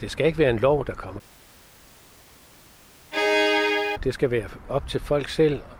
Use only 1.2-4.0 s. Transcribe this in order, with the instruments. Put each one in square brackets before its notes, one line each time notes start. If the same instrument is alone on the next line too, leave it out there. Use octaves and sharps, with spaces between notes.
[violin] D#4 G#4